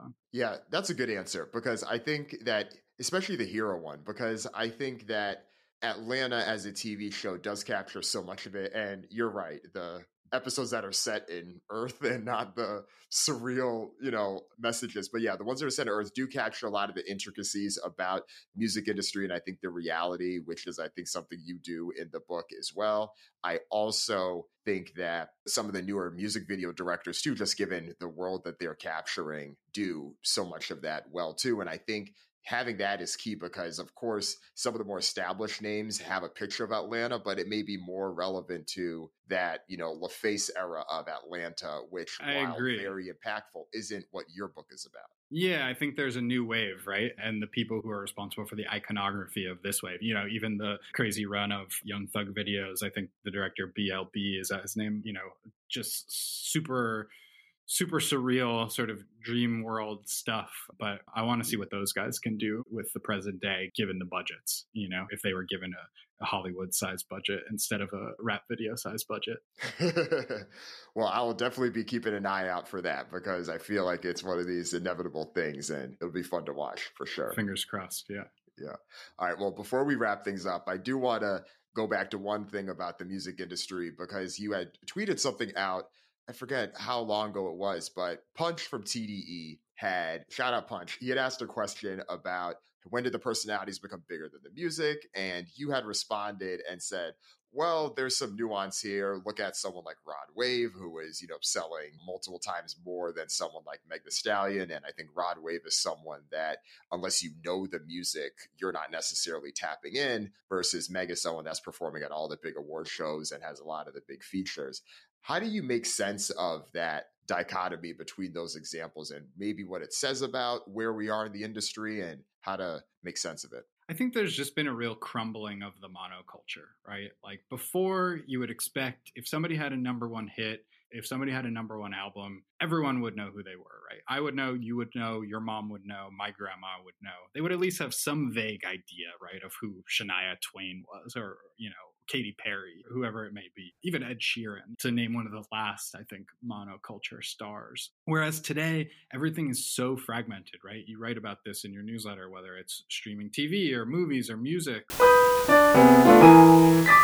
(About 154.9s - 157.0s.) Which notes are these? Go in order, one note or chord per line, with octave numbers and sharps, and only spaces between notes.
B4 D#6 G6
D4 D5
C3 B3 G#4
A3 B3 D4 F4
E3 A#4 G#5 D#6 D#7
D6 D#6 A6 B6